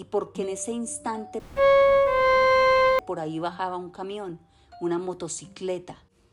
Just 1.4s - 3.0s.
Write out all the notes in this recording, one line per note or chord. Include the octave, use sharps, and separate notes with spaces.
C#5
C5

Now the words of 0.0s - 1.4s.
porque en ese instante